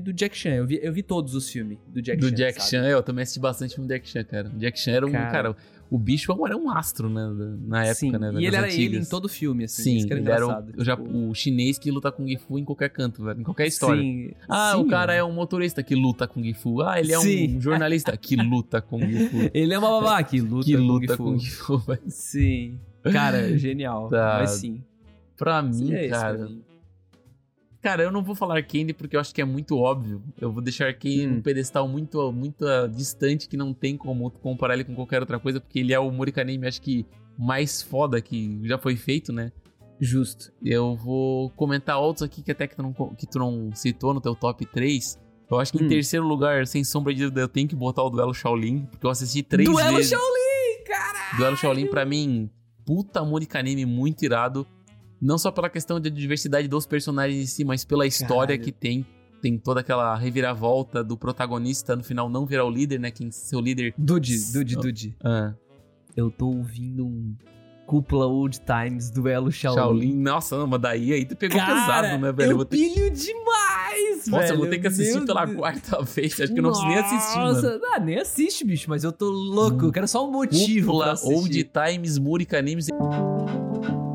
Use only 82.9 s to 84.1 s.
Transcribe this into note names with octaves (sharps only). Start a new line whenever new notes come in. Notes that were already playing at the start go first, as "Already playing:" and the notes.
Already playing: D4
D3
G3
A3
C4
A3
D3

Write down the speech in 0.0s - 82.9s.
do Jack Chan. Eu vi, eu vi todos os filmes do Jack Do Chan. Jack sabe? Chan, eu também assisti bastante filme do Jack Chan, cara. O Jack Chan era um. Cara. Cara, o bicho era um astro, né? Na época, Sim, né? velho, E ele era ele em antigas. todo filme, assim. Sim, isso ele era o, tipo, o chinês que luta com Gifu em qualquer canto, velho. Em qualquer história. Sim, Ah, sim, o cara é um motorista que luta com Gifu. Ah, ele é Sim. um jornalista que luta com Gifu. Ele é uma babá que luta, que com luta Gifu. com Gifu, velho. Sim. Cara, genial. Tá. Mas sim. Pra mim, é isso pra cara. mim. Cara, eu não vou falar Arcane porque eu acho que é muito óbvio. Eu vou deixar Arcane Hum. num pedestal muito, muito ah, distante que não tem como tu comparar ele com qualquer outra coisa, porque ele é o Murikanime, acho que mais foda que já foi feito, né? Justo. Eu vou comentar outros aqui que até que tu não, que tu não citou no teu top 3. Eu acho que em Hum. terceiro lugar, sem sombra de dúvida, eu tenho que botar o Duelo Shaolin, porque eu assisti três Duelo vezes. Shaolin, cara! Duelo Shaolin, pra mim, puta Murikanime muito irado. Não só pela questão da diversidade dos personagens em si, mas pela história Caralho. que tem. Tem toda aquela reviravolta do protagonista no final não virar o líder, né? Quem seu líder. Dude, Dude, Dude. Ah, Eu tô ouvindo um Cúpula Old Times Duelo Shaolin. Shaolin. Nossa, não, mas daí aí tu pegou Cara, pesado, né, velho? eu ter... pilho demais, Nossa, velho. eu vou ter que assistir pela Deus. quarta vez. Acho que eu não preciso nem assistir. Nossa, ah, nem assiste, bicho, mas eu tô louco. Eu quero só um motivo Cúpula. Old Times Murikanimes